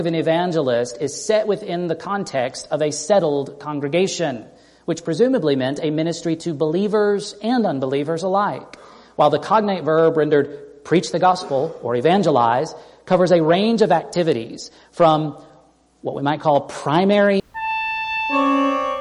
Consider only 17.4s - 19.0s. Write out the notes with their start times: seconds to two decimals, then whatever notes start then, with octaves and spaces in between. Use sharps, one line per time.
17.57 A5
18.31 C4 C#4 C#5 D5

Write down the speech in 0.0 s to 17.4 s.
of an evangelist is set within the context of a settled congregation which presumably meant a ministry to believers and unbelievers alike, while the cognate verb rendered preach the gospel or evangelize covers a range of activities from what we might call primary